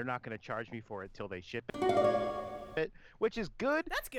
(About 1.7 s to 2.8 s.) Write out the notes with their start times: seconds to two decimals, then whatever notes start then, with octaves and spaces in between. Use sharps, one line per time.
1.74 D4
1.82 F#4
1.89 F5
1.97 D5
2.04 C#5